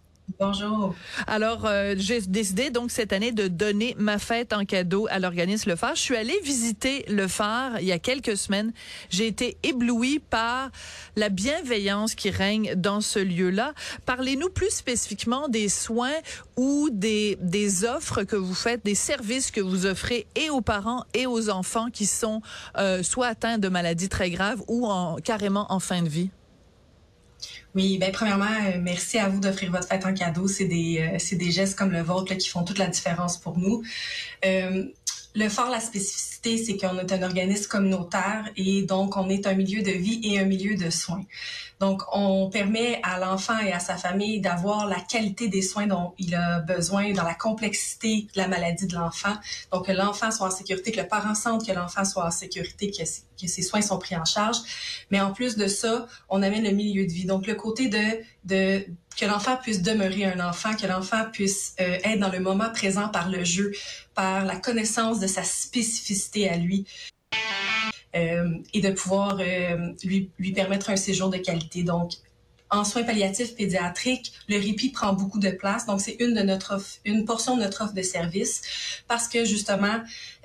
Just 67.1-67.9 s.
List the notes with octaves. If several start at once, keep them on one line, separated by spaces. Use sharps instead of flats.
A3
G3
A3